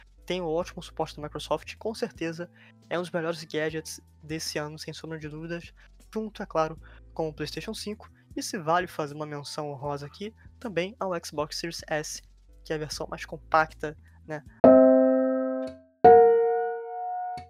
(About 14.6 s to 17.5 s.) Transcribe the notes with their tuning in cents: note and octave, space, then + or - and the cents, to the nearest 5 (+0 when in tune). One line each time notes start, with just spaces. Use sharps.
C4 +0 E5 -40
A#4 -15 F#5 -35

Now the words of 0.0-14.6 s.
tem um ótimo suporte da Microsoft, com certeza é um dos melhores gadgets desse ano, sem sombra de dúvidas, junto, é claro, com o PlayStation 5. E se vale fazer uma menção honrosa aqui, também ao Xbox Series S, que é a versão mais compacta né,